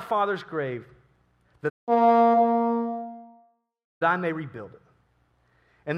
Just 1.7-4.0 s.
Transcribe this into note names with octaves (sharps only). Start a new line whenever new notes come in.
A#3
A#3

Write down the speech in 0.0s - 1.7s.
father's grave, that